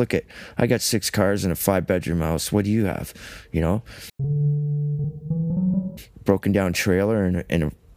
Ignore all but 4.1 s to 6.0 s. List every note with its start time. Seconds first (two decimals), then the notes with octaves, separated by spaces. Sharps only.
4.19 C#3
4.24 D3
4.99 D3
5.04 D#3
5.30 E3
5.50 F3
5.57 F#3
5.74 G3